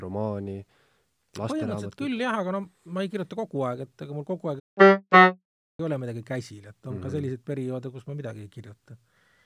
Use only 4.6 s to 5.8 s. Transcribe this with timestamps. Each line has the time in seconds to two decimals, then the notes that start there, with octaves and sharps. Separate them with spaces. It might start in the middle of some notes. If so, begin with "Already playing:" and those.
4.78 G3
5.11 F#3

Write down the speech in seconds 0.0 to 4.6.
romaani, põhimõtteliselt küll jah, aga no ma ei kirjuta kogu aeg, et ega mul kogu aeg